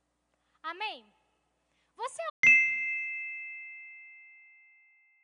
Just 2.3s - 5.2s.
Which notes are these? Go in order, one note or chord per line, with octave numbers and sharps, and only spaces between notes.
C7 E7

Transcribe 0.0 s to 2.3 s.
Amém? Você